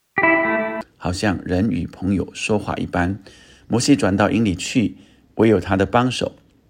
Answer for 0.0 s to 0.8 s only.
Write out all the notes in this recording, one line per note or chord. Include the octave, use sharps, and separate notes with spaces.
G4
E4
A3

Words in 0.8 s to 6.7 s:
好像人与朋友说话一般。摩西转到营里去，唯有他的帮手，